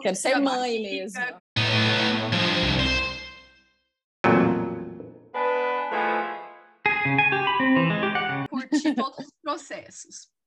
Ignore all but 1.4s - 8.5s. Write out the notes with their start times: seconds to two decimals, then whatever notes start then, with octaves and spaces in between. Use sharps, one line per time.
1.57 A2 B3 D#4
2.32 G2 F3 G#3
2.62 C2
2.80 C5
4.24 A1 F2 A#2 F#3
5.34 G#3 B3 D4 B4
5.91 E3 F3 G#3 A3 B3
6.86 G#4
7.05 C#3
7.18 G#5
7.32 G4
7.47 B5
7.60 C4
7.76 E3
7.90 G#3
8.03 G4
8.15 F#5
8.29 C#3